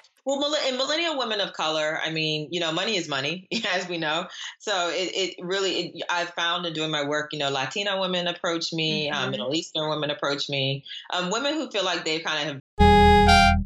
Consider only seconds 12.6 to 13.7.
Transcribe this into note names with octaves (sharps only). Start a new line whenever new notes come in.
D#1 E2 G3 G#4
F5 G5